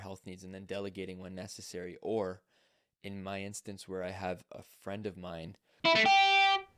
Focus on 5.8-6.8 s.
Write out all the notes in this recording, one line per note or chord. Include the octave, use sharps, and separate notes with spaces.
E4
A3
G4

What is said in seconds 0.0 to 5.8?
health needs and then delegating when necessary, or in my instance, where I have a friend of mine